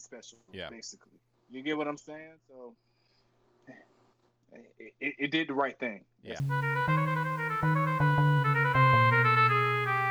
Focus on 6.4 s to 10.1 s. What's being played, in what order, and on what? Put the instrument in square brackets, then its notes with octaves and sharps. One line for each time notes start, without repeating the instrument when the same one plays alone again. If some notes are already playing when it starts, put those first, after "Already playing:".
Already playing: [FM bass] C#3
[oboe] B4
A#4
B4
[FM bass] D#3 [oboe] C5
[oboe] C#5
C5
B4
C5
A#4
A4
[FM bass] D#3 [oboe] B4
[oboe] C#5
C5
[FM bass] D3 [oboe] B4
[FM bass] D3
C#3
[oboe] A4
A#4
B4
[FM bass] C3 [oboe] C5
[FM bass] A#2
[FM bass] B2 [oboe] A#4
[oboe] A4
A4
G#4
G4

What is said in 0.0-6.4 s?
special, Yeah. basically. You get what I'm saying? So it, it, it did the right thing. That's